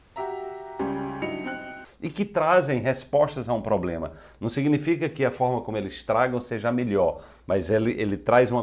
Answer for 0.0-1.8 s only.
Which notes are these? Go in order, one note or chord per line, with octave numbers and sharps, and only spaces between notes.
F#4 G4 E5 A#5
C#2 C#3 G3 G4 G#4
G2 F#3 D#4 E4 C#7 F7
C4 G5 F#6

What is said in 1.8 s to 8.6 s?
e que trazem respostas a um problema. Não significa que a forma como eles tragam seja melhor, mas ele, ele traz uma